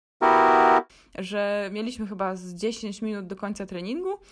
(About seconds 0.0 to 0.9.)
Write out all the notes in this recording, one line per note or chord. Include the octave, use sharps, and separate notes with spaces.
B3 E4 F#4 G4 A#4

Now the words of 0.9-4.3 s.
że mieliśmy chyba z 10 minut do końca treningu,